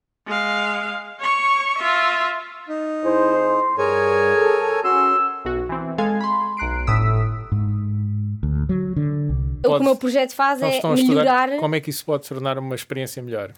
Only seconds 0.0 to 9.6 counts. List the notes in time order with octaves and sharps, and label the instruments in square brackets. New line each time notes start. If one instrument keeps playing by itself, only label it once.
[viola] G#3 F5
C#5 C#6
F4 E5
[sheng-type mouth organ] D#4
[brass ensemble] F2 G#4 C5 [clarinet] E4
[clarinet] C6
[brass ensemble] G2 [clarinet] G#4 [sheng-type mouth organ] A#4 C#5 G#5
[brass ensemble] A4
[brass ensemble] C#4 [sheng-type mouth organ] F#4 C6 [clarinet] E6
[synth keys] B1 F#4
E3 C4
G#3 A4 F5 G#5 G#6
B5 C6
B1 A#5 F#6 C7 D7
G1 A2 D#6 E6 B6
[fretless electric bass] G#2
D2
F#3
D3
C2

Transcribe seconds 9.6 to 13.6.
o, que, o meu projeto faz é melhorar. Como é que isso pode tornar uma experiência melhor?